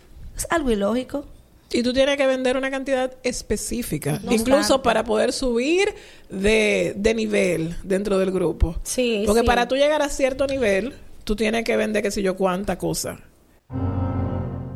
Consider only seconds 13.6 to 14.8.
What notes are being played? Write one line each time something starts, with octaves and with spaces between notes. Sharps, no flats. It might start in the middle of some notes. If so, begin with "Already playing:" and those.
F1 F#2 A#2 C4